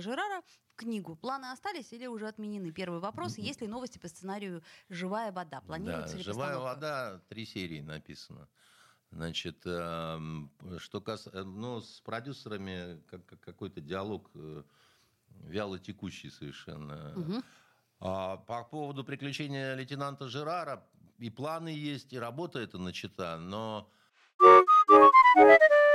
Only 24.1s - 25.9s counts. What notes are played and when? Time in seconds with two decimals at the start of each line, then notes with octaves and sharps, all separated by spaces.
24.41 F#4 A#4 C#5 D6
24.65 D#6
24.88 D#4 G#4 C#5 D6
25.00 C#6
25.12 C6
25.23 B5
25.35 D#4 G#4 C#5 F#5
25.47 E5
25.59 D#5
25.71 D5